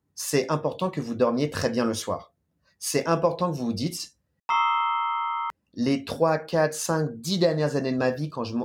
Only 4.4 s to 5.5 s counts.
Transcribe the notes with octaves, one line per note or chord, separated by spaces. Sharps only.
A#5 C#6 D#6 E6 C7 G7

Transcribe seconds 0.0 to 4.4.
c'est important que vous dormiez très bien le soir. C'est important que vous vous dites,